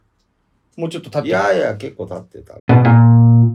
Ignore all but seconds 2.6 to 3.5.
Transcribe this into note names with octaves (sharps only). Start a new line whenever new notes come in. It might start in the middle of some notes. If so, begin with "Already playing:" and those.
B2
A#2